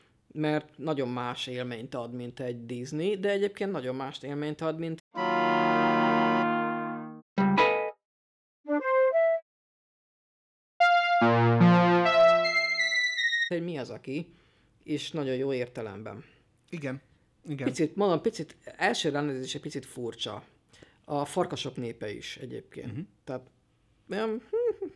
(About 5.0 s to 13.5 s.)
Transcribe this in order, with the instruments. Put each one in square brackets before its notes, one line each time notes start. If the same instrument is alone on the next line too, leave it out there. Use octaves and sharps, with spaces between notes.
[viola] D#3 A#3 [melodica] F#3 B5 [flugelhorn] F4
[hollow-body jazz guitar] C#2 G3
A4 B4 D#5 F5 G#5 B5
[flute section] D4
C5
E5
[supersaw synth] F5
A#2
F3
E5
C7
B6
A#6